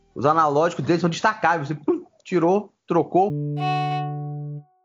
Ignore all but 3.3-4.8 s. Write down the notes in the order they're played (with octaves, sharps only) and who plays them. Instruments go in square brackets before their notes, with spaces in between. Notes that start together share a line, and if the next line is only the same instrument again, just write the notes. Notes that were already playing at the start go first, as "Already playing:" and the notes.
Already playing: [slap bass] D3
[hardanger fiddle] F#4